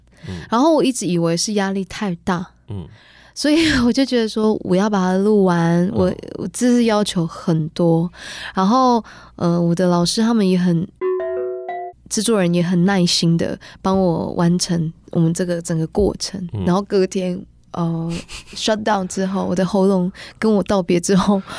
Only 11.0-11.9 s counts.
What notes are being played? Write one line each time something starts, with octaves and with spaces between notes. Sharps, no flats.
F#4
E5
B4
F5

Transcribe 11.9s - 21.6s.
制作人也很耐心的帮我完成我们这个整个过程。然后隔天，呃，shut down 之后，我的喉咙 跟我道别之后，